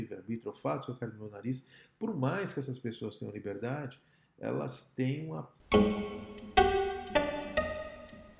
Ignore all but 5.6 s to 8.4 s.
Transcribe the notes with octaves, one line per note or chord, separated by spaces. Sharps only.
G#2 C#6
F#4 G4 F#5
D4 D5
D#5